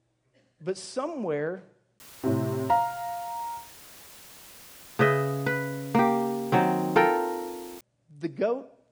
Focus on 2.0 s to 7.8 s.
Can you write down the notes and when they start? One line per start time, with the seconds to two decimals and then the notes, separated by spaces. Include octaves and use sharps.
2.24 A2 C3
2.70 F5 A#5
4.99 C#3 B4 D#5 E5
5.46 B4
5.95 A#3 G4
6.52 D#3 F#3 C4
6.96 F4 A4 A#4 G5